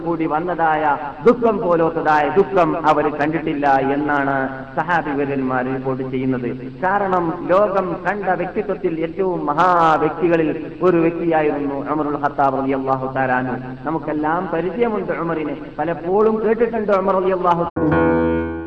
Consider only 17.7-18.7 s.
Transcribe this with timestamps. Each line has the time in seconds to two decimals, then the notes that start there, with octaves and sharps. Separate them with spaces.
17.76 E2
17.81 D#3
17.86 D3
17.92 E2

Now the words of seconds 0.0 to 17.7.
കൂടി വന്നതായ ദുഃഖം പോലത്തതായ ദുഃഖം അവർ കണ്ടിട്ടില്ല എന്നാണ് സഹാബിവരന്മാർ റിപ്പോർട്ട് ചെയ്യുന്നത്. കാരണം ലോകം കണ്ട വ്യക്തിത്വത്തിൽ ഏറ്റവും മഹാ വ്യക്തികളിൽ ഒരു വ്യക്തിയായിരുന്നു അമറുൽ ഹത്താബ് അലി അള്ളാഹു താലാനു നമുക്കെല്ലാം പരിചയമുണ്ട് ഉമറിനെ. പലപ്പോഴും കേട്ടിട്ടുണ്ട് ഉമർ അള്ളാഹു